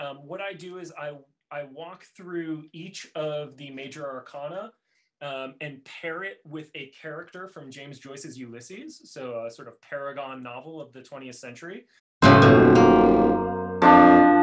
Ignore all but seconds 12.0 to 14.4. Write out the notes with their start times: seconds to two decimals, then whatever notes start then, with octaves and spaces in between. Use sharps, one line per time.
12.22 E1 F#2 A2 C#3 C5
12.42 D#1 B2
12.75 A#3
13.82 F2 F3 D4